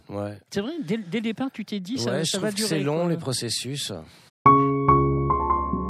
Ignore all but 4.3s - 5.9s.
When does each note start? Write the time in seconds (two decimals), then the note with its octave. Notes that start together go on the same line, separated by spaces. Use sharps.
4.45 C#3 C#6
4.88 C#2 C#6
5.30 C#2 C6
5.40 A5
5.50 C6
5.73 F#3